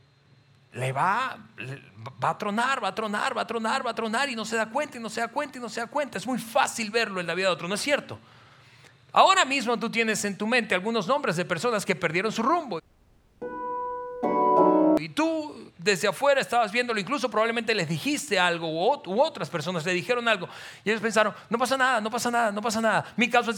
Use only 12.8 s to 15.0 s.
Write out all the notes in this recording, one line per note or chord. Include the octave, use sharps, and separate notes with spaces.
B4
D3 F#3 B5 C#6
F#3 C#4 D#4 E5